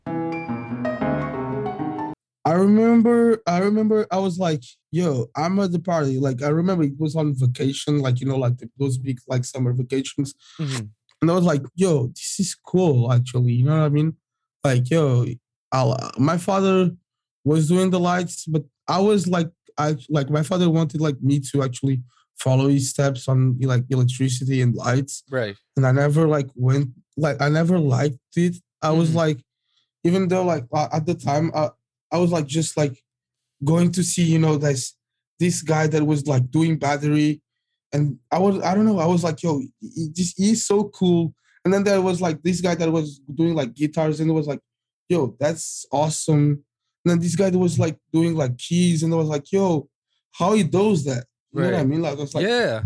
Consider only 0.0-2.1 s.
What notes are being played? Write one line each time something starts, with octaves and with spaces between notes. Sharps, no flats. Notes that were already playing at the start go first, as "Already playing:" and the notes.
E3
D7
A#2
B2
D#5
D2
C#6
C3
G#3
F#5
D#3
A5